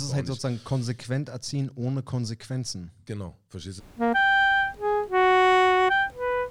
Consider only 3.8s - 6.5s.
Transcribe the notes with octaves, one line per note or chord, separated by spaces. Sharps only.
A#3
G5
G#4
F#4
G5
B4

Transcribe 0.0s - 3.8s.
ist halt sozusagen konsequent erziehen ohne Konsequenzen. Genau, verstehst